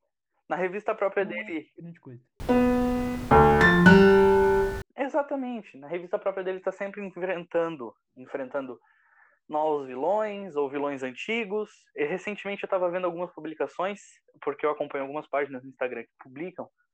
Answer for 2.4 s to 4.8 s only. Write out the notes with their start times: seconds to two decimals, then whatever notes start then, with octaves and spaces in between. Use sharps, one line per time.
2.49 B3
3.31 D2
3.61 F3 A6
3.86 G3 A5 A#5 F#6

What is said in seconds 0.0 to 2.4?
na revista própria Não é dele coisa.